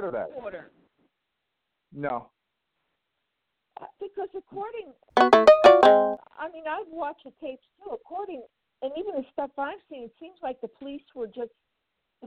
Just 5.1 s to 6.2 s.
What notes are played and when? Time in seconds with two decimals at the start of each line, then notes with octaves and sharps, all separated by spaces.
5.17 B3 F#4
5.33 A3 E4
5.47 D#5
5.64 F4 F#4 D5
5.83 G#3 C4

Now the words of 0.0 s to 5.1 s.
of that. Disorder. No. Uh, Because according,